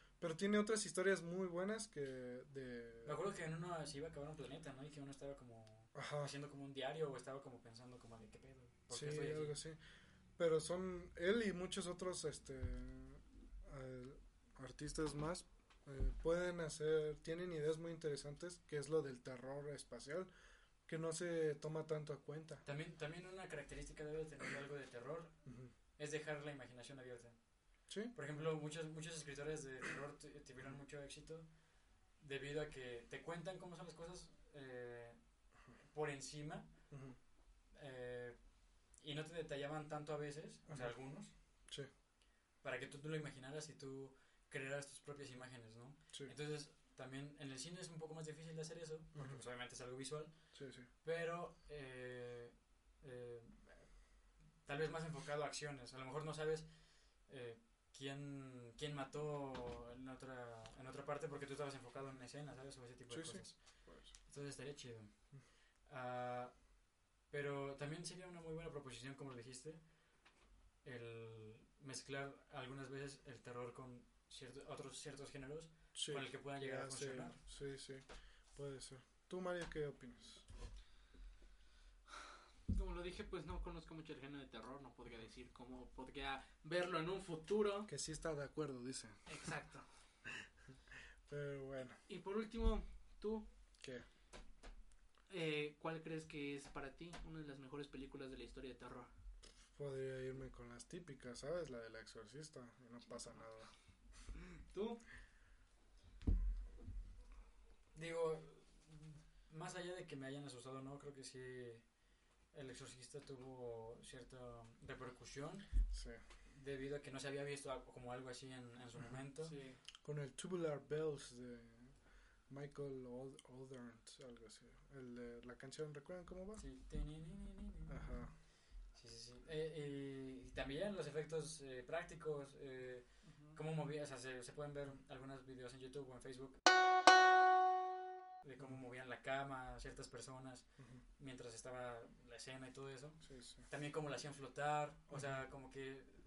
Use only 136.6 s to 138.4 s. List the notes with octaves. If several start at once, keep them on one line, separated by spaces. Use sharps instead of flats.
F#4
F#4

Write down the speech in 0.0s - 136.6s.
Pero tiene otras historias muy buenas que de... Me acuerdo que en uno se iba a acabar un planeta, ¿no? Y que uno estaba como Ajá. haciendo como un diario o estaba como pensando como de qué pedo. ¿Por Sí, qué estoy algo así. Pero son él y muchos otros este eh, artistas más eh, pueden hacer, tienen ideas muy interesantes, que es lo del terror espacial, que no se toma tanto a cuenta. También, también una característica debe tener algo de terror es dejar la imaginación abierta. Sí, Por ejemplo, muchos, muchos escritores de terror tu- tuvieron mucho éxito debido a que te cuentan cómo son las cosas eh, por encima eh, y no te detallaban tanto a veces, o sea, algunos, sí, para que tú, tú lo imaginaras y tú crearas tus propias imágenes, ¿no? sí, Entonces, también en el cine es un poco más difícil de hacer eso, porque pues, obviamente es algo visual, sí, sí. pero eh, tal vez más enfocado a acciones. A lo mejor no sabes eh, quién, quién mató en otra, en otra parte porque tú estabas enfocado en una escena, ¿sabes? O ese tipo de Sí, sí. cosas. Entonces estaría chido. Ah, pero también sería una muy buena proposición, como lo dijiste, el mezclar algunas veces el terror con cierto- otros ciertos géneros Sí, con el que puedan llegar a funcionar. sí, sí, puede ser. ¿Tú, María, qué opinas? Como lo dije, pues no conozco mucho el género de terror, no podría decir cómo podría verlo en un futuro. Que sí está de acuerdo, dice. Exacto. Pero bueno, Y por último, tú, ¿qué? eh, ¿cuál crees que es para ti una de las mejores películas de la historia de terror? Podría irme con las típicas, ¿sabes? La del exorcista, y no pasa nada. ¿Tú? Digo, más allá de que me hayan asustado, no, creo que sí el exorcista tuvo cierta repercusión Sí. debido a que no se había visto algo- como algo así en, en su momento. Sí. Con el Tubular Bells de Michael Oldern, algo así. El de la canción, ¿recuerdan cómo va? Sí. Ajá. Sí, sí, sí. Eh, y, y también los efectos eh, prácticos, eh, cómo movían, o sea, se, se pueden ver algunos videos en YouTube o en Facebook